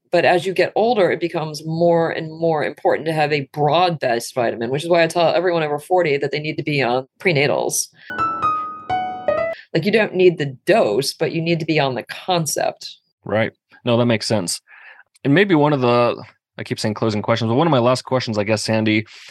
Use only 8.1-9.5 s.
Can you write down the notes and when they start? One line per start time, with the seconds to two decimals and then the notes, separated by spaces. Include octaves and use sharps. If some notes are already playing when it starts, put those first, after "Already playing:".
Already playing: F#6
8.19 E6
8.42 D#6
8.90 F#5
9.28 D#5
9.37 E5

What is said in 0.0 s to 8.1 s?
But as you get older, it becomes more and more important to have a broad based vitamin, which is why I tell everyone over 40 that they need to be on prenatals.